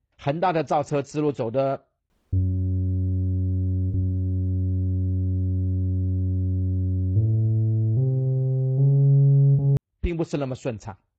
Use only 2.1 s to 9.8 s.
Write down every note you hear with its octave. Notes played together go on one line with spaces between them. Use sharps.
F#2
F#2
A2
C3
C#3
C#3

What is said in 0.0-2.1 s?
恒大的造车之路走的